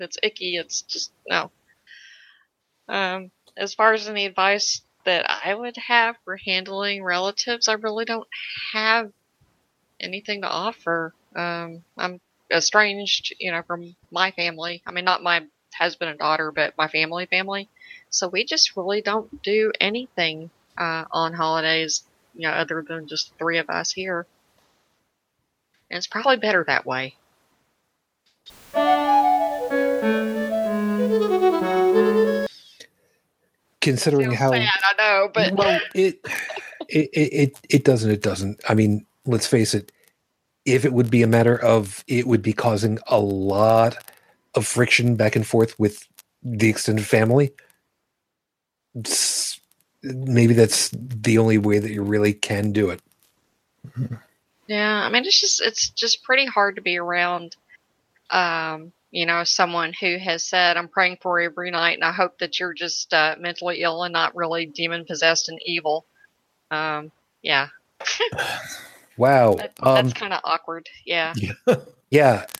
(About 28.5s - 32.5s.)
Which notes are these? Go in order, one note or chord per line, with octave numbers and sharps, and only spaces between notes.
D4 E5
F#5
A5
G#5
F#5
E5
D5
B4
C#4 B4
A3 C#5
D5
C#5
A3 D5
E5
G#3
B4
A4
G#4
F#4
F#4
E4
F#3 F#4
G#3 A4
A4
A4
C#5